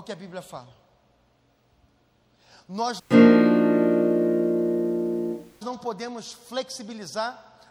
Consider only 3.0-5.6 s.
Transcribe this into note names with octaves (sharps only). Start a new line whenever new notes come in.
F3 A#3 D4 D#4 F#4